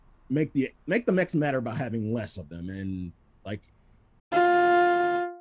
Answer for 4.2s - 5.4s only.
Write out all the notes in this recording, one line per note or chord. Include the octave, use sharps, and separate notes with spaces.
F4